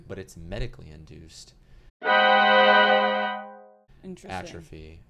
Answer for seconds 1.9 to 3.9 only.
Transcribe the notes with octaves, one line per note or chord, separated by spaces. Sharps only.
G#3 C5 D#5 F#5 G5 B5